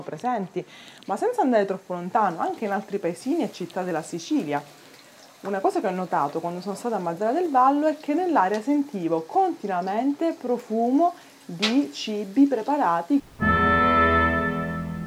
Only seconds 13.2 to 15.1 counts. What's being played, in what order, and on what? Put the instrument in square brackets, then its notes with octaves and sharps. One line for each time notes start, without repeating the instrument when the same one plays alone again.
[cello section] E2 [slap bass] E3 F3 G#3 [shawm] A4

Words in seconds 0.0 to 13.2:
presenti, ma senza andare troppo lontano, anche in altri paesini e città della Sicilia una cosa che ho notato quando sono stata a Mazzara del Vallo è che nell'aria sentivo continuamente profumo di cibi preparati